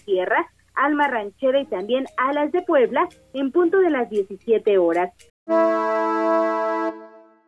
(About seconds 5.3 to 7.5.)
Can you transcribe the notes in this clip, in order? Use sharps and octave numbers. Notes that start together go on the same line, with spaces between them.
A3 E4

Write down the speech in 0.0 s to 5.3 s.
Tierra, Alma Ranchera y también Alas de Puebla en punto de las 17 horas.